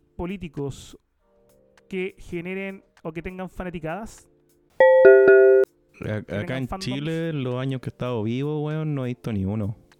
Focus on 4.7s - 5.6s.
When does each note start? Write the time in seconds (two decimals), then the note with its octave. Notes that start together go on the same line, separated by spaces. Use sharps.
4.80 C5
5.05 G4
5.28 G4